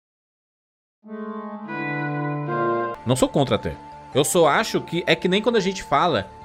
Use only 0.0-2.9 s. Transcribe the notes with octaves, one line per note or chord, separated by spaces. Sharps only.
G#3 A3
D3 E4 B4
A#2 G#3 C5 F5